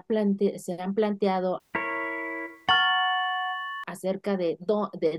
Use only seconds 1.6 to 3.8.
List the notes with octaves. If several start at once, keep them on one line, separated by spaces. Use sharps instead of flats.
E4 A#4 C#5
F#5 A#5 C#6 F6 A6 F#7